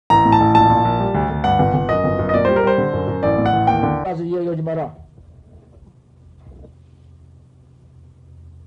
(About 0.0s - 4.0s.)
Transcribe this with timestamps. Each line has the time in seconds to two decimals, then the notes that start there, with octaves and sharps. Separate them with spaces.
0.10 A1 A#5
0.25 A2
0.32 A5
0.40 A1
0.55 A#1 A5
0.69 A#1
0.85 A#1
1.00 G3
1.14 D2
1.30 D2
1.44 G2 F#5
1.59 G1
1.74 G1
1.89 F#2 D#5
2.04 G1
2.19 F#2
2.29 D#5
2.34 A#2 D5
2.45 G3 C5
2.56 A#4
2.63 G3 C5
2.78 D3
2.93 F#2
3.08 F#2
3.23 A1 D5
3.38 A2
3.46 F#5
3.53 A1
3.67 D#2 G5
3.83 D3